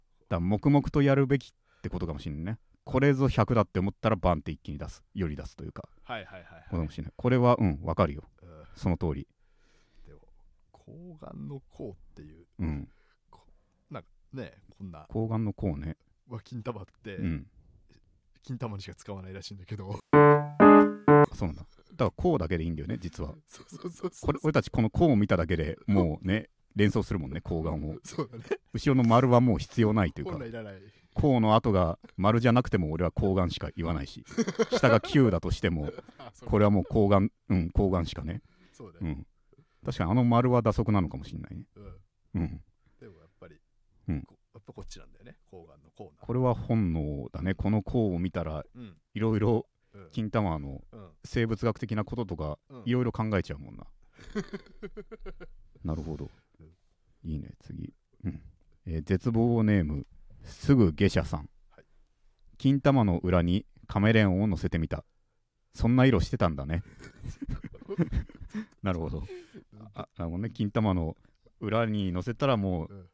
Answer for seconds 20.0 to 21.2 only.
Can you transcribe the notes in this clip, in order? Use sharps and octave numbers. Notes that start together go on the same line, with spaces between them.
D3
G#3 D4 G#4
D3